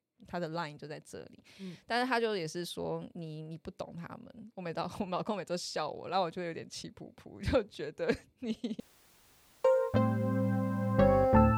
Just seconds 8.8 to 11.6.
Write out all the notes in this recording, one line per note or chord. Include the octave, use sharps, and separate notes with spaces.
A#4 C5
A2 G3 C4 C5
G1 G3 C4 C#5
D2 A2 D3 A5 E6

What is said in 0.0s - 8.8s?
他的 line 就在这里，嗯，但是他就也是说你你不懂他们，我每到 我老公每次笑我，然后我就有点气噗噗， 就觉得 你